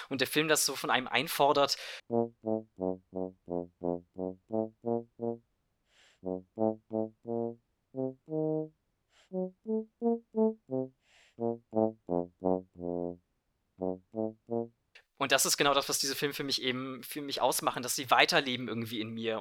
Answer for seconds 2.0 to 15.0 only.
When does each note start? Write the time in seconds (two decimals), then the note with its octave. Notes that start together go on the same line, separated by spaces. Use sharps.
2.11 A#2
2.46 A2
2.80 F#2
3.14 F#2
3.49 F2
3.83 F2
4.18 F#2
4.52 A2
4.86 A#2
5.20 A#2
6.24 F#2
6.58 A2
6.92 A2
7.27 A#2
7.96 C3
8.30 D#3
9.34 F#3
9.68 A3
10.02 A#3
10.37 A3
10.71 C3
11.40 A#2
11.74 A2
12.09 F2
12.44 F#2
12.78 F2
13.81 F#2
14.16 A2
14.50 A#2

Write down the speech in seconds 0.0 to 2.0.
und der Film das so von einem einfordert.